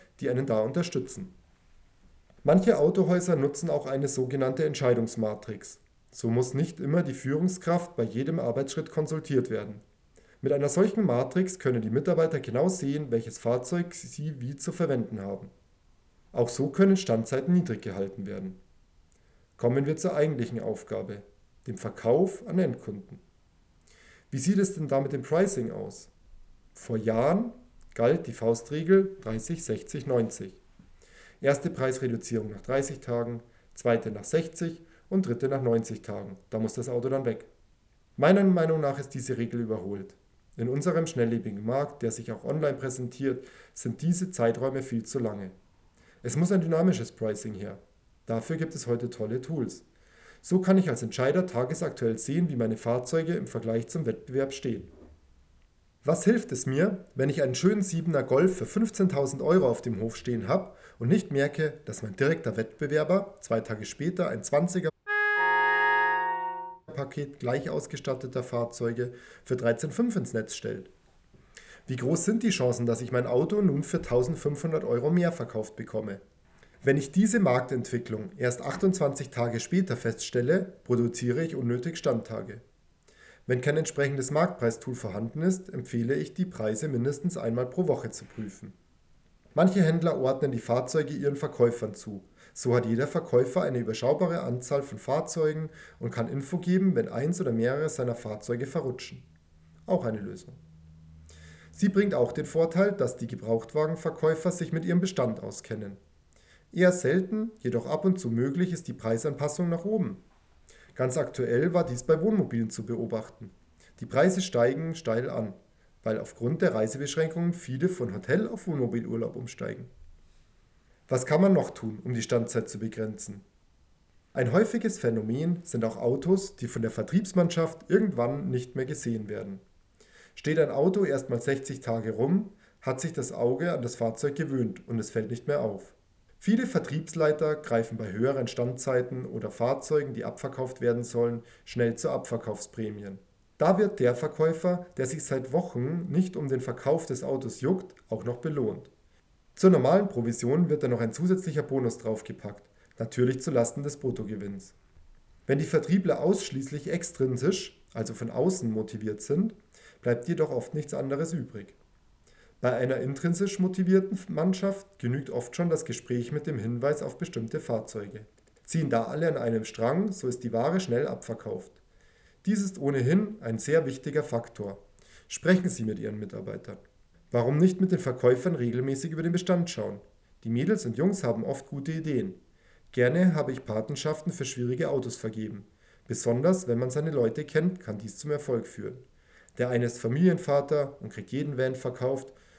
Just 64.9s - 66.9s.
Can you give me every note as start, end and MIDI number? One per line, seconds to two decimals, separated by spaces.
65.08 66.31 68
65.38 66.80 53
65.38 66.80 66
65.38 66.80 82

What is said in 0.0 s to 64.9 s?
die einen da unterstützen. Manche Autohäuser nutzen auch eine sogenannte Entscheidungsmatrix. So muss nicht immer die Führungskraft bei jedem Arbeitsschritt konsultiert werden. Mit einer solchen Matrix können die Mitarbeiter genau sehen, welches Fahrzeug sie wie zu verwenden haben. Auch so können Standzeiten niedrig gehalten werden. Kommen wir zur eigentlichen Aufgabe, dem Verkauf an Endkunden. Wie sieht es denn da mit dem Pricing aus? Vor Jahren galt die Faustregel 30, 60, 90. Erste Preisreduzierung nach 30 Tagen, zweite nach 60 und dritte nach 90 Tagen. Da muss das Auto dann weg. Meiner Meinung nach ist diese Regel überholt. In unserem schnelllebigen Markt, der sich auch online präsentiert, sind diese Zeiträume viel zu lange. Es muss ein dynamisches Pricing her. Dafür gibt es heute tolle Tools. So kann ich als Entscheider tagesaktuell sehen, wie meine Fahrzeuge im Vergleich zum Wettbewerb stehen. Was hilft es mir, wenn ich einen schönen 7er Golf für 15.000 Euro auf dem Hof stehen habe und nicht merke, dass mein direkter Wettbewerber zwei Tage später ein 20er